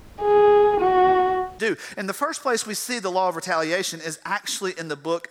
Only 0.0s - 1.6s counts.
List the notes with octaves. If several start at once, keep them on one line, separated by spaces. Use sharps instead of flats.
G#4
F#4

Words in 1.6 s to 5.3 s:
do. In the first place we see the law of retaliation is actually in the book